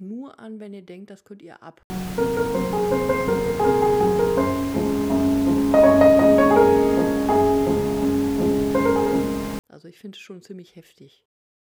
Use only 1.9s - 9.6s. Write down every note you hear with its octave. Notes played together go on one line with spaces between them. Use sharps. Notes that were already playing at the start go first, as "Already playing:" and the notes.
Already playing: C3 F#3
C3 A#4
A#4
F#3 C5
G#4
C3 C5
C5
F#3 A#4
A#4
G#4
C3 A#4
G#4
F#3 G#4
A#4
F#2 C5
F3 G#3
F#2
F3 G#3
D#5
F#2 C#5
D#5
F3 G#3 D#5
C#5
G#4
F#2 A#4
F3 G#3
F#2 G#4
C#3 F3 G#3
F#2
C#3 F3 G#3
F#2 C5
A#4
G#4
A#4
C#3 F3 G#3